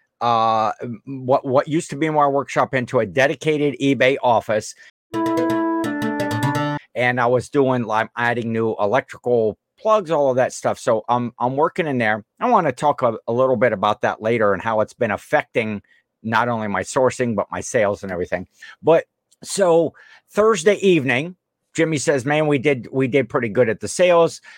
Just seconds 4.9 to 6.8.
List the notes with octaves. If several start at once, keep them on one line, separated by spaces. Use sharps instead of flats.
A3 E4
A3
B3
A3
A3 D4
A3
G3
A2
C#3
D3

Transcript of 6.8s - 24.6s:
and I was doing like adding new electrical plugs, all of that stuff. So I'm I'm working in there. I want to talk a, a little bit about that later and how it's been affecting not only my sourcing but my sales and everything. But so Thursday evening, Jimmy says, "Man, we did we did pretty good at the sales."